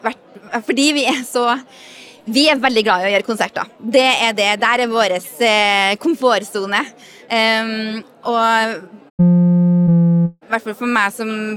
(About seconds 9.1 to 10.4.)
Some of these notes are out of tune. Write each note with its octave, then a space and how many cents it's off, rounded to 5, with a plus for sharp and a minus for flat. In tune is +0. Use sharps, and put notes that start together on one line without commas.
F3 +10
F3 -45